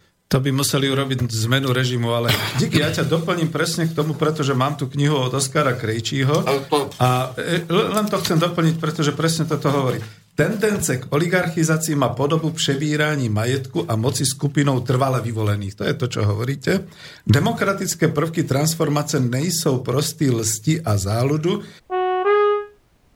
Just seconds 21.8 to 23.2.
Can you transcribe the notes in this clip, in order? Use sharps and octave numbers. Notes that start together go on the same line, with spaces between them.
F#4
G#4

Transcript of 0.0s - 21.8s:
To by museli urobiť zmenu režimu, ale díky, ja ťa doplním presne k tomu, pretože mám tu knihu od Oskara Krejčího a e, len to chcem doplniť, pretože presne toto hovorí. Tendence k oligarchizácii má podobu přebírání majetku a moci skupinou trvale vyvolených. To je to, čo hovoríte. Demokratické prvky transformace nejsou prostý lsti a záludu,